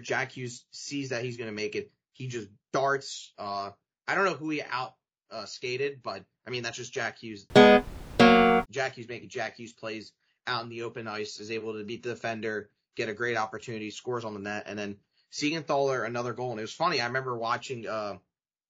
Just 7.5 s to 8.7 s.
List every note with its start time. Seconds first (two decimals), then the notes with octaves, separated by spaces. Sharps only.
7.56 G#3 B3
8.20 F#3 A#3